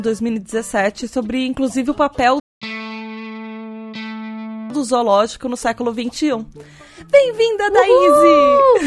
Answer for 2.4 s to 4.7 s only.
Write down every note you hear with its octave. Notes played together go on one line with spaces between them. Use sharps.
A3
A3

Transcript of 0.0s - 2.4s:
2017 sobre, inclusive, o papel